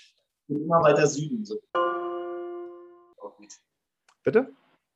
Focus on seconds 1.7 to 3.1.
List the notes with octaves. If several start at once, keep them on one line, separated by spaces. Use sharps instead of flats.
F4 C5 C6 D6